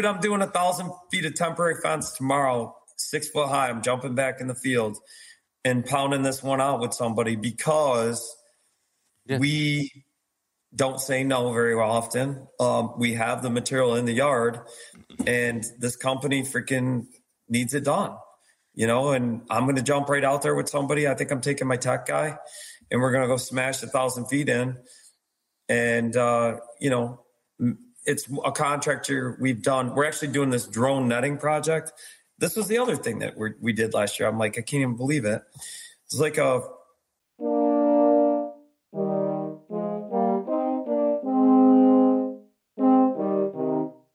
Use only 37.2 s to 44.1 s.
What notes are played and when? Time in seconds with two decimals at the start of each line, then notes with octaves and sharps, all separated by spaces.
37.42 A#3 D4
38.95 D#3 G3
39.71 F3 G#3
40.11 G3 A#3
40.48 C4 D#4
40.87 A#3 D4
41.24 G#3 C4
42.78 G#3 C4
43.16 D#3 G3
43.55 C3 D#3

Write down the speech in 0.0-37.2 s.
I'm doing a thousand feet of temporary fence tomorrow, six foot high. I'm jumping back in the field and pounding this one out with somebody because Yeah. we don't say no very often. Um, we have the material in the yard, and this company freaking needs it done. You know, and I'm going to jump right out there with somebody. I think I'm taking my tech guy, and we're going to go smash a thousand feet in. And uh, you know, it's a contractor we've done. We're actually doing this drone netting project. This was the other thing that we we did last year. I'm like, I can't even believe it. It's like a